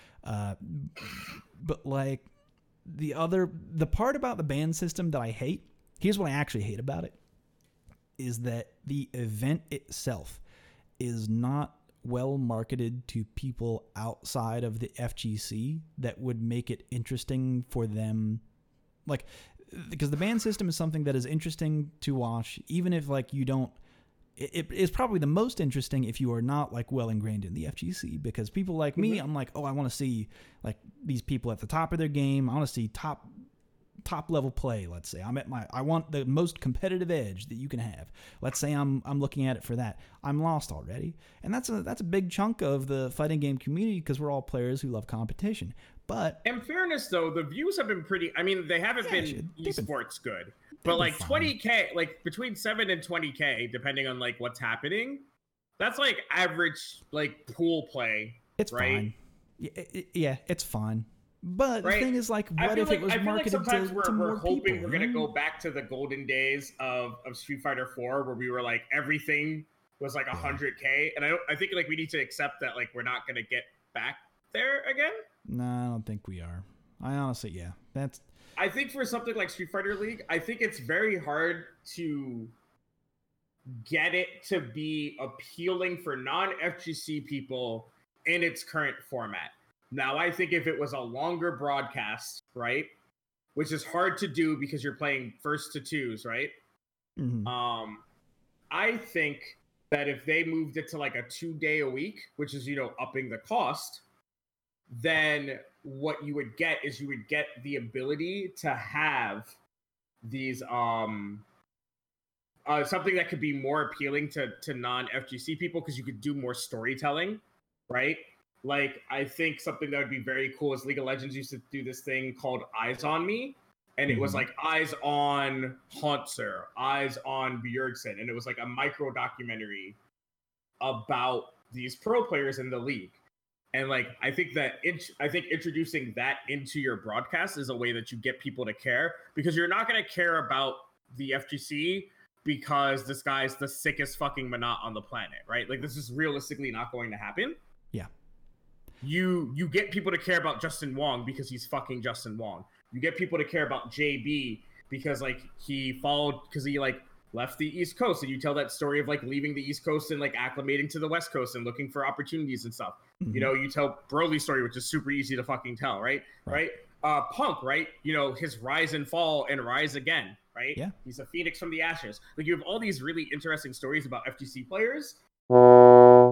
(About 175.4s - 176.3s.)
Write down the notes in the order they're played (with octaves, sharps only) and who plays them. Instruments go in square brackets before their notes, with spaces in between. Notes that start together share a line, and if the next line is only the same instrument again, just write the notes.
[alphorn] B2